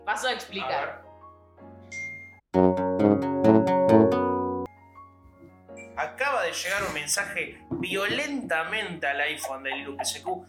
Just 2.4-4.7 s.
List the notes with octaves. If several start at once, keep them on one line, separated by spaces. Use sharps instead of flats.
F#2 F#3
F#2
G#2 C#3
F#3
A2 F#3
F#3
F#2 A2
B3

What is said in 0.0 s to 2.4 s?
Paso a explicar.